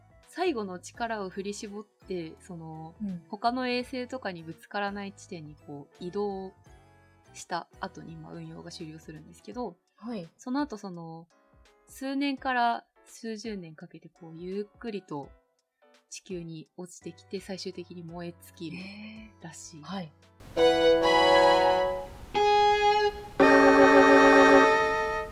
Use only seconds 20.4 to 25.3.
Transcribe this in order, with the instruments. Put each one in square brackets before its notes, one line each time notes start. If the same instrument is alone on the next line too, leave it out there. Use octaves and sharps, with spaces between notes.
[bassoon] E3 [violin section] B4 F#5
[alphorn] F#3 [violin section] C#5 G#5 B5
[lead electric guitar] G#4
[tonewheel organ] C#4 G4 [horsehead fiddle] A4 D#5